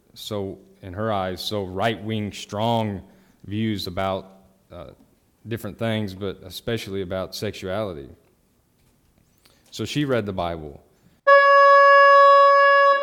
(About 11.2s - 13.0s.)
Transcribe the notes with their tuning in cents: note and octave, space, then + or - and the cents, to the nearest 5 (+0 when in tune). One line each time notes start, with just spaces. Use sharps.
C#5 +20